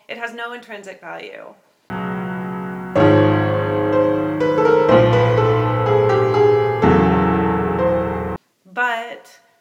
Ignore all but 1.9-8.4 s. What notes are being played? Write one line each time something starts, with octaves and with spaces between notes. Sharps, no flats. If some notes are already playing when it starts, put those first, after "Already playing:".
Already playing: C#2 B2 F#3
G#1 G#2 F3 C#5
C5
B4
A4
A#4
B1 A#2 F3 C5
B4
A4
G#4
G4
G#4
E1 E2 C#3 F#3 A4
C5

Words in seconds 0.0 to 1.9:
It has no intrinsic value.